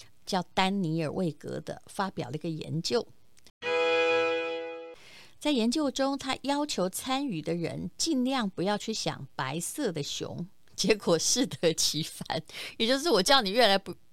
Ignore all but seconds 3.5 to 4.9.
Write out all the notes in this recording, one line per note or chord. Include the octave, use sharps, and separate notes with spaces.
E4 G#4 B4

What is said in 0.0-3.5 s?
叫丹尼尔·魏格的发表了一个研究。